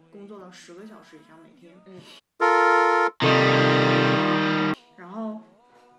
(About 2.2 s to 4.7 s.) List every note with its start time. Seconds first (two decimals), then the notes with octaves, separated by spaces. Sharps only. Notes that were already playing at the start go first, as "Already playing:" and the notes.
2.41 F4 A4 A#4
3.22 C3 D#3 G3 F4 A4 D#5